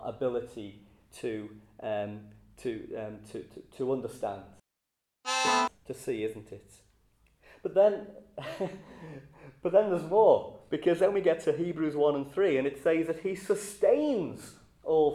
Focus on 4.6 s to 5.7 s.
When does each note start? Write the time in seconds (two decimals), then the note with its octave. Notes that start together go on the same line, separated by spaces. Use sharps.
5.27 C4 A5
5.45 A3 B3 A4